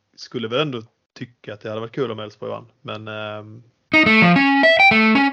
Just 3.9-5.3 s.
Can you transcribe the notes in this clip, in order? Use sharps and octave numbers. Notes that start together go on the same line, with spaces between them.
D#4
A3
F3
C#4
E5
G5
A3
C#4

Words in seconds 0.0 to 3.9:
skulle väl ändå tycka att det hade varit kul om Elfsborg vann. Men eh,